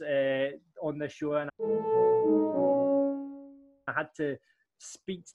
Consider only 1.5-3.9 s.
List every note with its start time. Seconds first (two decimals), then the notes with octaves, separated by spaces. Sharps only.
1.59 A2 E3 G#3 A4
1.90 B2 F#3
2.21 A2 G#3 D#4
2.51 B2 F#3 C#4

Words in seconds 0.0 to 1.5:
uh, on this show, and